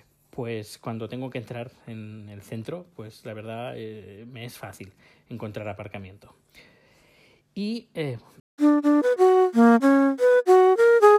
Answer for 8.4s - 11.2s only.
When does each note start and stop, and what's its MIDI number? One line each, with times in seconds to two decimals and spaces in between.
8.60 8.79 62
8.83 9.00 62
9.03 9.13 71
9.18 9.43 66
9.54 9.76 58
9.82 10.09 61
10.20 10.39 71
10.47 10.76 66
10.77 11.00 70
11.01 11.15 68